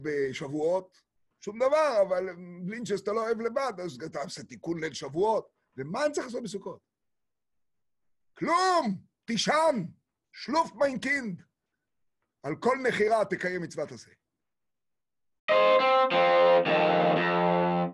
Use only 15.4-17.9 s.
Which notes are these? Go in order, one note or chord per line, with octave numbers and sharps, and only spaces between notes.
C5 D#5
C4
F3 C4
F2 D#3
F2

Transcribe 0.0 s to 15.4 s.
בשבועות? שום דבר, אבל בלינצ'ס שאתה לא אוהב לבד, אז אתה עושה תיקון ליל שבועות. ומה אני צריך לעשות בסוכות? כלום! תישן! שלאָף מיין קינד! על כל נחירה תקיים מצוות עשה.